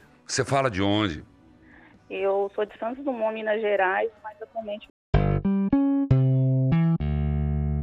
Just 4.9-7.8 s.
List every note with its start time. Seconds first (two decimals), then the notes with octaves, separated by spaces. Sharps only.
5.14 G1
5.45 G3
5.73 C#4
6.10 C3
6.72 E3
7.00 D2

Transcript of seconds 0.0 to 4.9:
Você fala de onde? Eu sou de Santos Dumont, Minas Gerais, mas atualmente